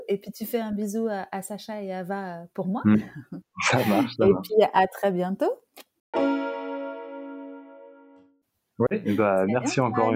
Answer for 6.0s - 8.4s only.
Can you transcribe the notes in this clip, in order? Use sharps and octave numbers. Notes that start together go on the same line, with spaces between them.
C#4 E4 A#4